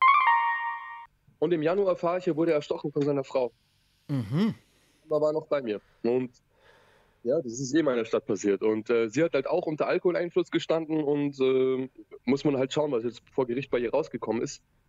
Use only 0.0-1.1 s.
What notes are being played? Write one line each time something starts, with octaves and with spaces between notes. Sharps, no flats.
C6
C#6
D6
C6
A#5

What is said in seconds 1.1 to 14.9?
Und im Januar fahre ich, er wurde erstochen von seiner Frau. Mhm. Aber war noch bei mir. Und ja, das ist eh in meiner Stadt passiert. Und äh, sie hat halt auch unter Alkoholeinfluss gestanden und äh, muss man halt schauen, was jetzt vor Gericht bei ihr rausgekommen ist.